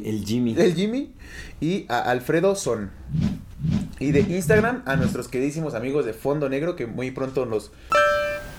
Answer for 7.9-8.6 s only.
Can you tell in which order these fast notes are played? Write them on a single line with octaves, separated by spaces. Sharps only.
E6 D5 G6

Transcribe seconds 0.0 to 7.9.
El, el Jimmy. El Jimmy y a Alfredo Son. Y de Instagram a nuestros queridísimos amigos de Fondo Negro que muy pronto los,